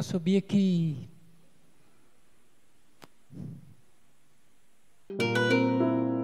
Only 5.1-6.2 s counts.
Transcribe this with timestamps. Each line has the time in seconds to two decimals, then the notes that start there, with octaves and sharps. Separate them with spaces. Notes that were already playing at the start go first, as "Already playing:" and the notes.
Already playing: G3
5.19 A#2 A#4
5.35 B4
5.49 C4 A#4
5.80 E4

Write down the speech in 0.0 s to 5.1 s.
subir aqui.